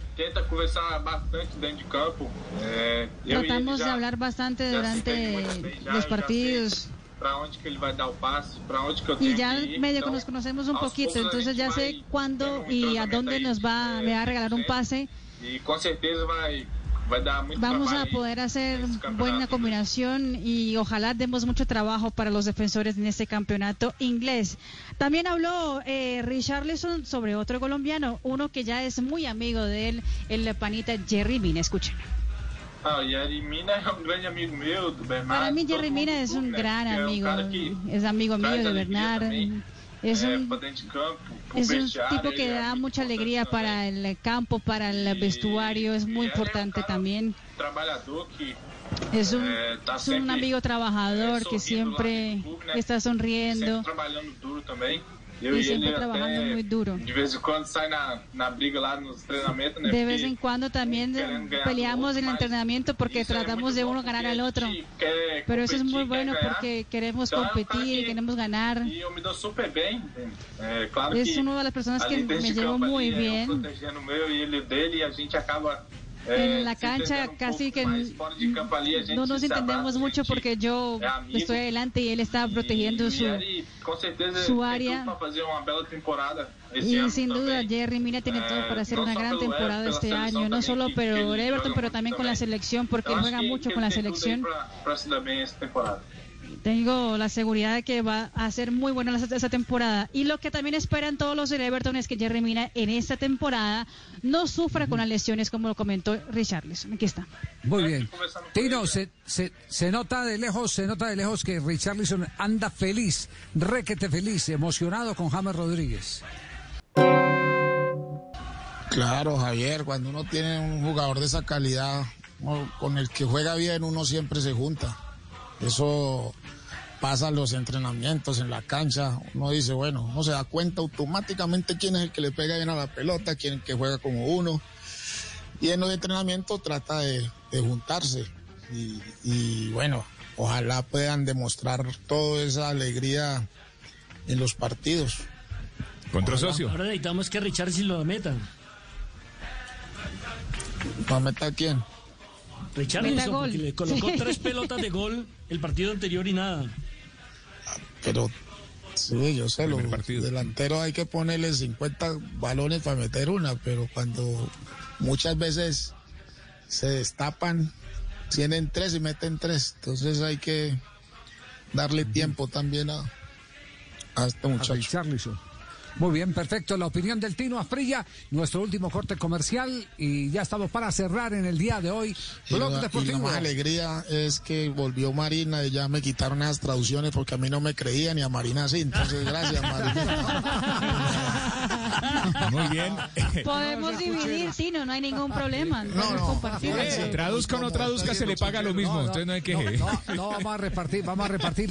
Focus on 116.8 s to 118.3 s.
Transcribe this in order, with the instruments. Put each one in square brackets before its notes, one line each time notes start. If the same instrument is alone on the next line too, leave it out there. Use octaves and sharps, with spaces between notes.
[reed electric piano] D3 [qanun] F#3 C4 G5 [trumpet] C5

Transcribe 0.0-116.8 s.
tenta conversar bastante dentro de campo. É, eu e ele Tratamos de já- hablar bastante já se durante entende muito bem, já- los já partidos. sei Pra onde que ele vai dar o passe, pra onde que eu tenho Y ya que ir. medio que Então, nos conocemos un aos poquito, poucos a entonces gente ya vai sé cuándo tendo um y a entrosamento dónde aí. nos va, me va a regalar un pase. E com certeza vai, vai dar muito Vamos trabalho a poder hacer buena combinación y ojalá demos mucho trabajo para los defensores en este campeonato inglés. También habló eh, Richarlison sobre otro colombiano, uno que ya es muy amigo de él, el panita Jerry Mina. Escuchen. Ah, o Jerry Mina é um grande amigo Bernardo. Para mí Jerry Mina es un gran amigo, es amigo mío de Bernard. Também, Es un Es un tipo que da mucha alegría para el campo, para el vestuario, es muy importante también. Es un, tá es un amigo trabajador que siempre está sonriendo. Trabalhando também. Eu Y e siempre ele trabajando até, muy duro. de vez em quando sai na, na briga lá nos treinamentos, né? De vez también querendo ganhar peleamos en el entrenamiento porque é tratamos muito de uno ganar al otro. Pero eso es muy competir, bueno porque queremos Então, é um competir, que- queremos ganar. E eu me dou super bem. entende? É, claro Es que una de las personas que me llevo muy é, bien. Eu protegendo o meu e ele dele e a gente acaba é, En la cancha um casi que no nos entendemos mucho porque yo estoy adelante y él está protegiendo E su... su área. Y sin duda. Jerry Mina tiene todo Eh, para hacer una gran temporada este año, no solo pero Everton, pero también con la selección porque juega mucho con la selección. Tengo la seguridad de que va a ser muy buena esa, esa temporada. Y lo que también esperan todos los del Everton es que Jerry Mina en esta temporada no sufra con las lesiones, como lo comentó Richarlison. Aquí está. Muy bien. Tino, se, se, se nota de lejos, se nota de lejos que Richarlison anda feliz, requete feliz, emocionado con James Rodríguez.